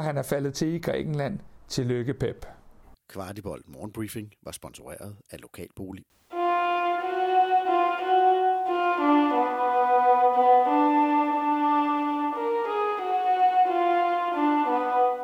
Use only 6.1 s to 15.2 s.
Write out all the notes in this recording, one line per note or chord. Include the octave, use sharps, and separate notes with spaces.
F4
F#4
F4
F#4
F4
D4
B3
B3
D4
D4
A#4
G#4
F#4
F4
D4
B3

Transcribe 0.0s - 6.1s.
han er faldet til i Grækenland. Tillykke Pep. Kvartibolt Morgenbriefing var sponsoreret af Lokalbolig